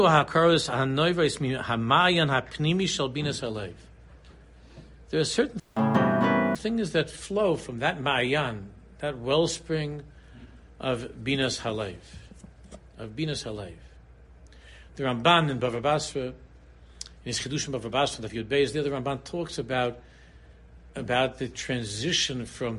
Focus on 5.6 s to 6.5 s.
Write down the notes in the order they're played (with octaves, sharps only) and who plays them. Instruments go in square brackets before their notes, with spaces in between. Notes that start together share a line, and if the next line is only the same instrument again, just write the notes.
[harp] A2 C#3
G2 B2 E3 C4 G6
B3 C#4 E4 A#4 B4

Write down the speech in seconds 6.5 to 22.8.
things that flow from that mayan, that wellspring of Binas Halev, of Binas Halev. The Ramban in Bava Basra, in his Chidushim Bava Basra, the Yud Beis, there the Ramban talks about about the transition from